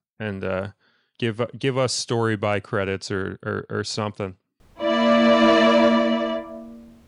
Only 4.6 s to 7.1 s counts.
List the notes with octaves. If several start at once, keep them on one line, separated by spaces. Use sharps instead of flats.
A#3 E4 D5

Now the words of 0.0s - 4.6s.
and uh, give give us story by credits or, or, or something.